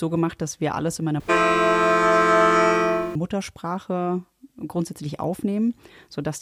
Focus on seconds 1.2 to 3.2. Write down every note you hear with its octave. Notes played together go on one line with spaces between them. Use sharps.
F3 A3 E4